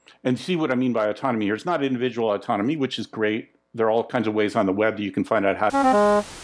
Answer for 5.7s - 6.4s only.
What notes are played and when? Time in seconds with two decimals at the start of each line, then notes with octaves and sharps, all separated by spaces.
5.73 C#4
5.83 C4
5.93 G#3